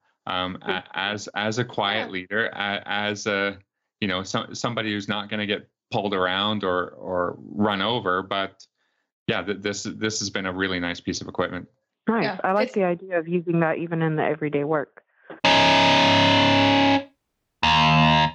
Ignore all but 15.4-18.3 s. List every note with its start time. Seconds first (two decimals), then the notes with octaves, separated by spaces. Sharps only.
15.45 C#4 D#4
17.63 D#2